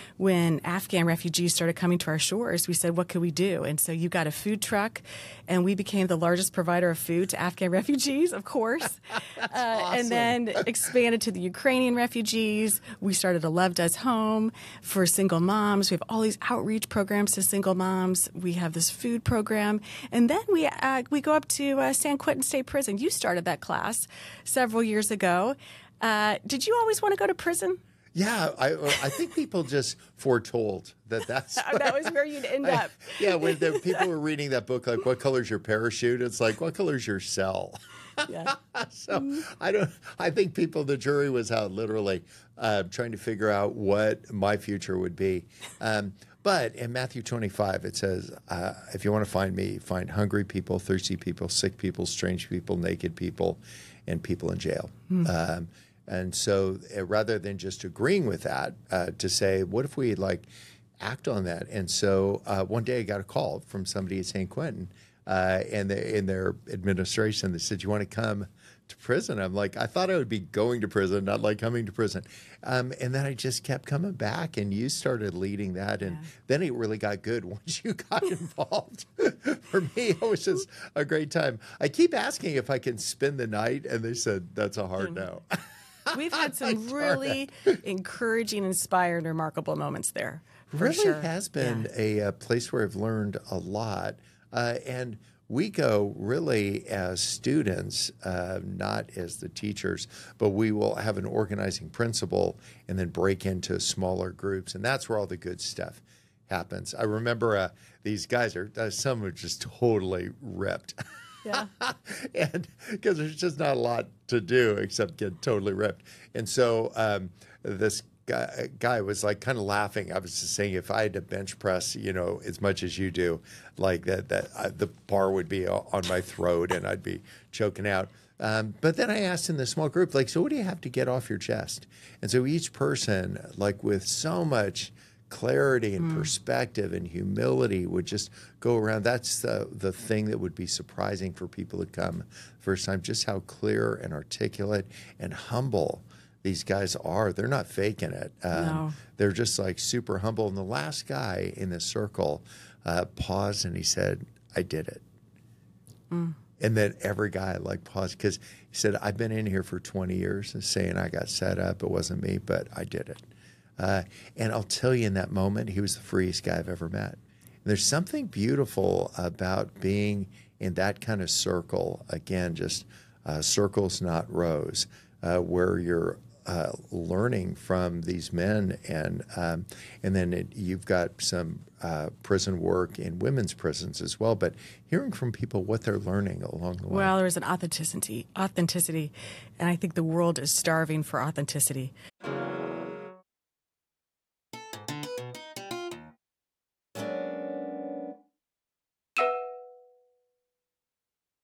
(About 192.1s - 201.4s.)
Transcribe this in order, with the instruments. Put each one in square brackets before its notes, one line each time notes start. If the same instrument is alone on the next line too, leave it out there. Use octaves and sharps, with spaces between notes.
[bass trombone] E2 [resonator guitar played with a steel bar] C#3 G#3 A#3 [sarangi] F#3
[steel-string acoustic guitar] A4
G#2
D3
B4
B2
D#4
G3
F4
D#2
F#3 G#3 A#3 B3 C#4 D4
[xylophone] B4 E5 F#5 E6 D#7 E7